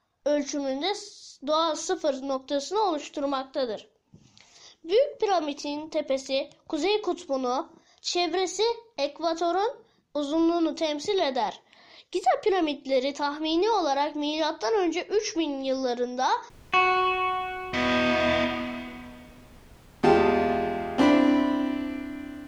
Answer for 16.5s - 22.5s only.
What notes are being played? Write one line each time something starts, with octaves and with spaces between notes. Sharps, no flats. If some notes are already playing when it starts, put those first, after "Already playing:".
F#4
B3 E4 D#5
E2 G#3 F4 G4 A5
C4 D4 E4 B5